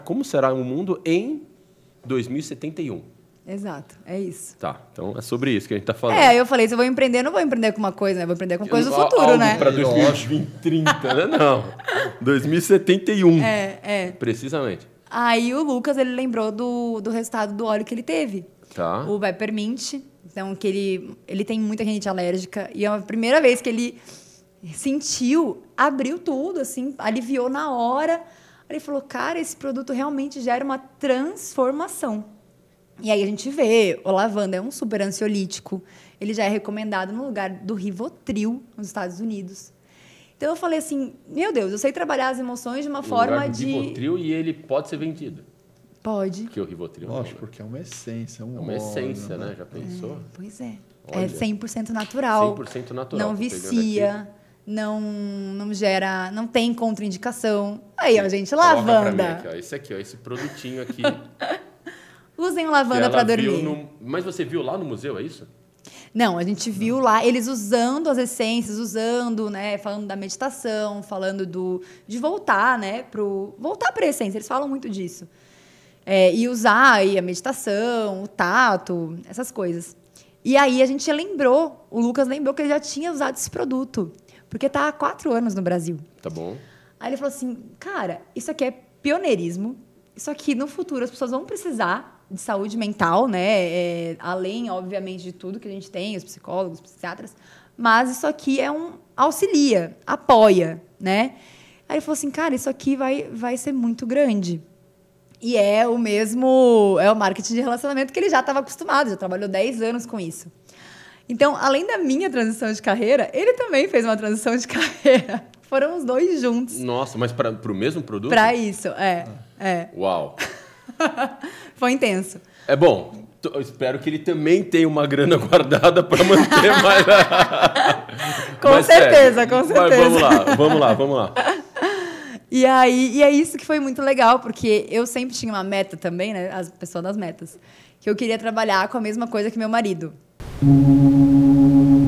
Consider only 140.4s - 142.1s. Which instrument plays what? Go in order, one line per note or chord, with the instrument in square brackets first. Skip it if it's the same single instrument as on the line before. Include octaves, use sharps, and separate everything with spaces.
[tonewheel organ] C#3 C#4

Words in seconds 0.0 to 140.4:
como será o mundo em 2071. Exato, é isso. Tá, então é sobre isso que a gente tá falando. É, eu falei, se eu vou empreender, não vou empreender com uma coisa, né? Vou empreender com coisa do futuro, Algo né? Para 2030, né? Não. 2071. É, é. Precisamente. Aí o Lucas, ele lembrou do, do resultado do óleo que ele teve. Tá. O Peppermint. Então, que ele, ele tem muita rinite alérgica. E é a primeira vez que ele sentiu, abriu tudo, assim, aliviou na hora. Ele falou, cara, esse produto realmente gera uma transformação. E aí a gente vê, o lavanda é um super ansiolítico. Ele já é recomendado no lugar do Rivotril, nos Estados Unidos. Então eu falei assim, meu Deus, eu sei trabalhar as emoções de uma no forma lugar do de Rivotril e ele pode ser vendido. Pode. Que o Rivotril. Lógico, porque é uma essência, é um É uma essência, né? Já pensou? É, pois é. é Olha, é 100% natural. 100% natural. Não vicia, não não gera, não tem contraindicação. Aí, ó, gente, lavanda. Aqui, ó, esse aqui, ó, esse produtinho aqui. Usem lavanda para dormir. No... Mas você viu lá no museu, é isso? Não, a gente viu lá eles usando as essências, usando, né, falando da meditação, falando do de voltar, né, pro voltar para essência. Eles falam muito disso. É, e usar aí a meditação, o tato, essas coisas. E aí a gente lembrou, o Lucas lembrou que ele já tinha usado esse produto, porque está há quatro anos no Brasil. Tá bom. Aí ele falou assim, cara, isso aqui é pioneirismo. Isso aqui no futuro as pessoas vão precisar de saúde mental, né? É, além, obviamente, de tudo que a gente tem, os psicólogos, os psiquiatras, mas isso aqui é um auxilia, apoia, né? Aí ele falou assim, cara, isso aqui vai, vai ser muito grande. E é o mesmo, é o marketing de relacionamento que ele já estava acostumado, já trabalhou 10 anos com isso. Então, além da minha transição de carreira, ele também fez uma transição de carreira. Foram os dois juntos. Nossa, mas para o mesmo produto? Para isso, é, é. Uau. Foi intenso. É bom. espero que ele também tenha uma grana guardada para manter mais. com Mas, certeza, com certeza. vamos lá, vamos lá, vamos lá. E aí, e é isso que foi muito legal, porque eu sempre tinha uma meta também, né? As pessoas das metas. Que eu queria trabalhar com a mesma coisa que meu marido.